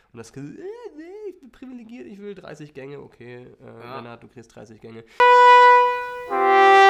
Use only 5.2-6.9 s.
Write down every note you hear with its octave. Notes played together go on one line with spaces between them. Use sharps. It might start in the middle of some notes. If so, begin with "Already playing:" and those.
Already playing: B4
C4 F4 G4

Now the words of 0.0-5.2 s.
Und das Kind, äh, nee, ich bin privilegiert, ich will 30 Gänge, okay, äh, Ja. Lennart, du kriegst 30 Gänge.